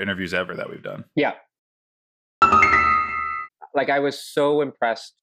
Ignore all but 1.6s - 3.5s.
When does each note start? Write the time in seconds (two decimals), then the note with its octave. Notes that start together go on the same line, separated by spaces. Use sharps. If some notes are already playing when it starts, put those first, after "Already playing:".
2.42 E6
2.52 D#6
2.62 C7
2.73 B6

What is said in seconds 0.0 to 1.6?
interviews ever that we've done. Yeah.